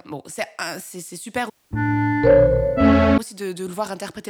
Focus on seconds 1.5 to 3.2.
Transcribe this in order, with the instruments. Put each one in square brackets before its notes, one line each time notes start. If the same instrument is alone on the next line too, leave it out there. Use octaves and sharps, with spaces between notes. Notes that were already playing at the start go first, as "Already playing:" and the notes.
[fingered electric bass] A2 [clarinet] D4
[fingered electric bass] A#1 B2 D#3 [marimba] A#4 C5 C#5
[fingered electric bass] E2 C4 [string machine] A3 C#4 [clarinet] E5